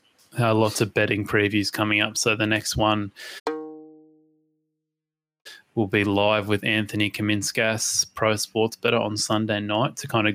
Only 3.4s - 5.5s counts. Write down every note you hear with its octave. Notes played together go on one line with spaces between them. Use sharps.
D#3